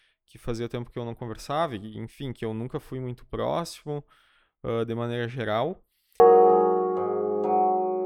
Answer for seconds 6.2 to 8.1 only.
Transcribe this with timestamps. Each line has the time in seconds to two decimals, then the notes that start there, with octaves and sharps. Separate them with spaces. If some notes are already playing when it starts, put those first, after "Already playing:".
Already playing: G#2 F#3 F#4 G#4 A#4
6.50 F#3
6.97 G#2
7.44 F#3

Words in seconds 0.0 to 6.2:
que fazia tempo que eu não conversava, e, enfim, que eu nunca fui muito próximo, uh, de maneira geral.